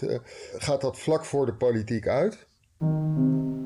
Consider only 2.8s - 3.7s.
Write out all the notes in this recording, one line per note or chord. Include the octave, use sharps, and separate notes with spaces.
D#3
C3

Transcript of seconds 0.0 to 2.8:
Uh, gaat dat vlak voor de politiek uit?